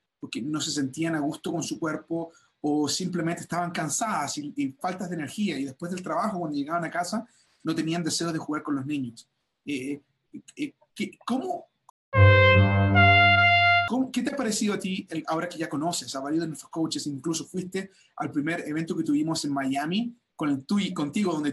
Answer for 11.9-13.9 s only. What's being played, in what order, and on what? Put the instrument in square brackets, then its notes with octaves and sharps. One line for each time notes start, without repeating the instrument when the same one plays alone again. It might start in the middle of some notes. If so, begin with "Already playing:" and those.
[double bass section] G2 [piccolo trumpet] C5
[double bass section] G2
[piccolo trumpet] F5
F5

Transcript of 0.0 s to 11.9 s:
no se sentían a gusto con su cuerpo o simplemente estaban cansadas y, faltas de energía y después del trabajo cuando llegaban a casa no tenían deseos de jugar con los niños. Eh, ¿Qué, cómo,